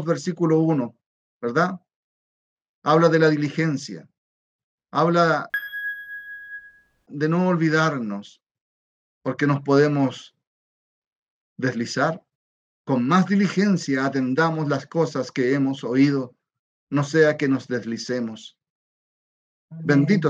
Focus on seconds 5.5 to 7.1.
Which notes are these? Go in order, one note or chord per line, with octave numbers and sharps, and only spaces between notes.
G#6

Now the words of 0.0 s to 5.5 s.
versículo 1, ¿verdad? Habla de la diligencia. Habla